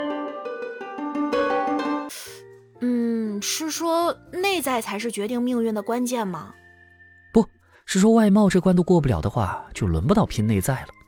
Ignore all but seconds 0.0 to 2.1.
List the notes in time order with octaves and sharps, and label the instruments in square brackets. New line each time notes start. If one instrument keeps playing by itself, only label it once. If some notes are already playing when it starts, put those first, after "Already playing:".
Already playing: [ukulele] D4 C5 D5
G4
G4
B4
B4
G4
D4
D4
D4 B4 C#5
G4
D4
C5
D4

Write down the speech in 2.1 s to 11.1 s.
嗯，是说内在才是决定命运的关键吗？不是说外貌这关都过不了的话，就轮不到拼内在了。